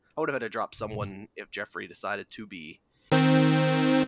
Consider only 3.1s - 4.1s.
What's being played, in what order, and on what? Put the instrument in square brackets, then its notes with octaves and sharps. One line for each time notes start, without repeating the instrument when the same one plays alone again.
[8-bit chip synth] D#3 C4